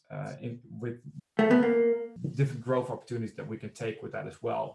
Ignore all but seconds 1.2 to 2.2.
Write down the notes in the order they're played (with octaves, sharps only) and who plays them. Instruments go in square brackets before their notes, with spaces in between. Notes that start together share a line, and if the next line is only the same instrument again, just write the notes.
[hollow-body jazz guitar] A3
B3
A#3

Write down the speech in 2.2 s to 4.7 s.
different growth opportunities that we can take with that as well.